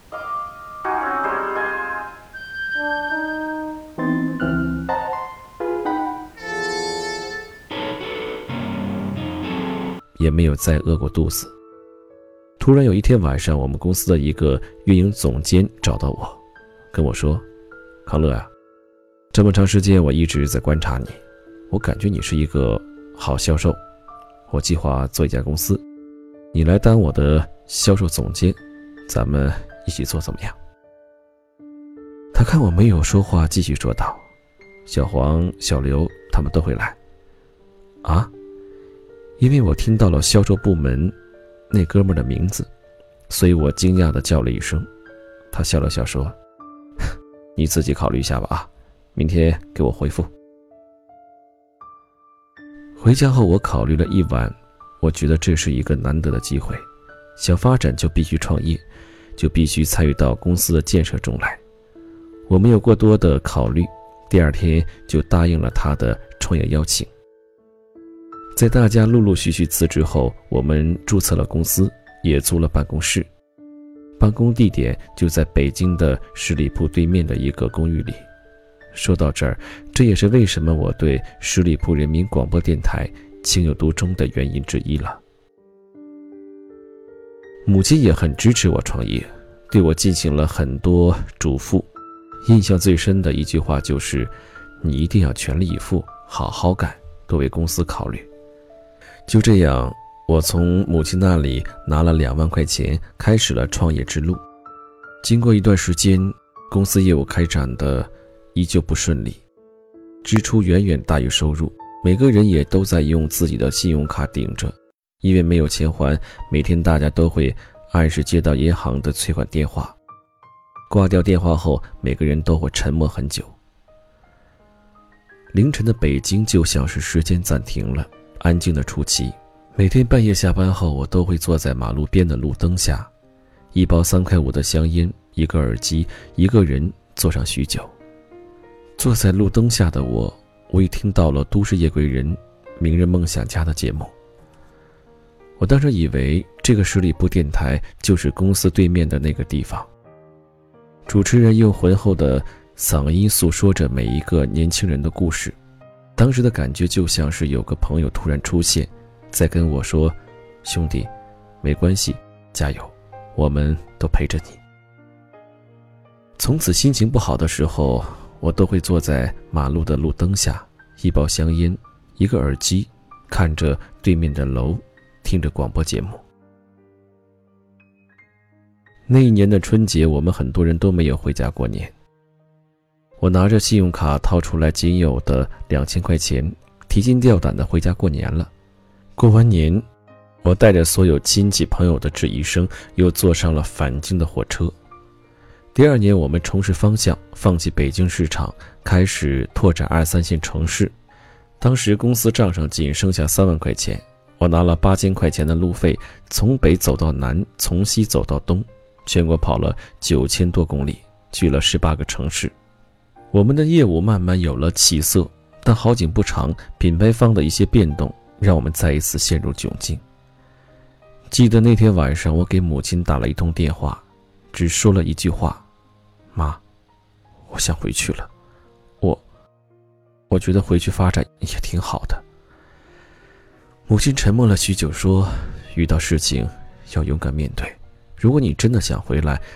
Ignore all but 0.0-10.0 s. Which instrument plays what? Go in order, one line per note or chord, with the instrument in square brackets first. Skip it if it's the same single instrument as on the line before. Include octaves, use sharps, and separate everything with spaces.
[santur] D#5 F5 D6
D#4 F4 F#4 G#5
C4 C#4
G3 G#3 C5
F4 D#5 G#5
[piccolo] G6
[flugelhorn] D4
D#4
[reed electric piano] E3 B3 C4 D#4 C6 A6
C#2 E3 C4 F6 F#6
C5 D#5 F#5 A5 A#5
C6
F4 G#4 B4
D#4 F#5 G5 B5
[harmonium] E2 F3 [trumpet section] A4
[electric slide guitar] D#4 G#4 A4 B4 C#5
F#4 A4 B4
G2 C3 G3 A#3 C#4
F2 D#4
F#3 C4 F#4 G#4 A4